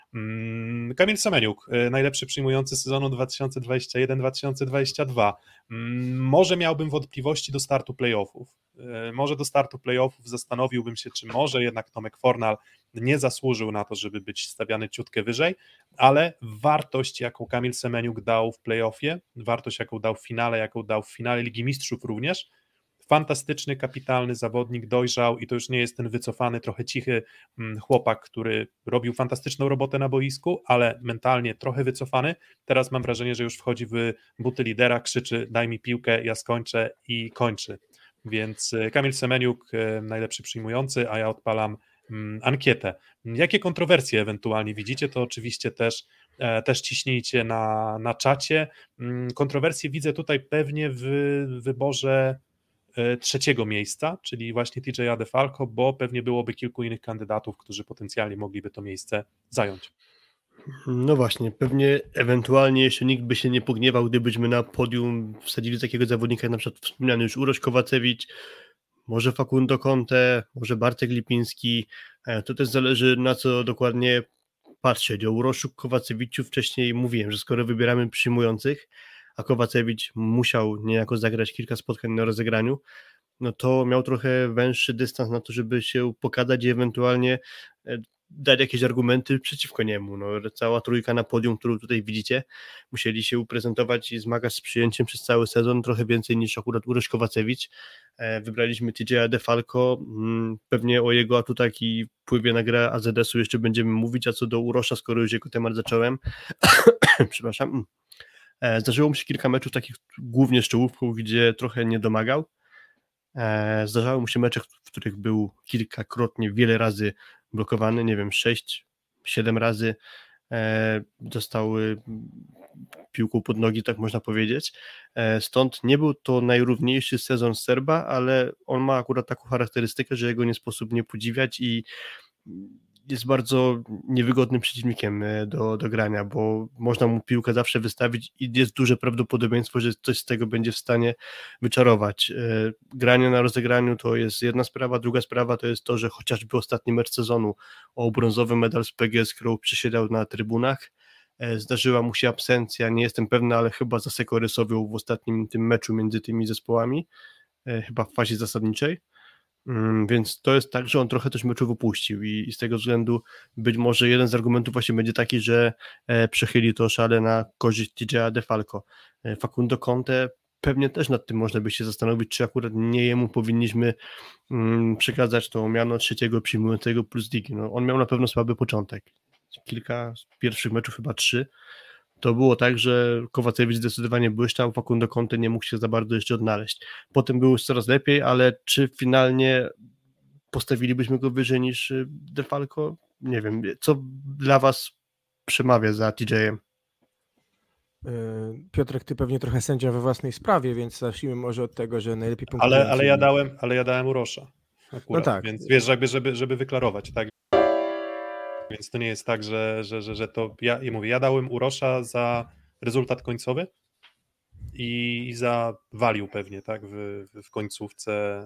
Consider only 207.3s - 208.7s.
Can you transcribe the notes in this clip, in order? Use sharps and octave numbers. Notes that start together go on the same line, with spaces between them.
E4 G4 C#5 D5 F5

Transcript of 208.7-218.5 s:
Więc to nie jest tak, że, że, że, że to ja i mówię, ja dałem Urosza za rezultat końcowy? I za value pewnie, tak, w, w, końcówce,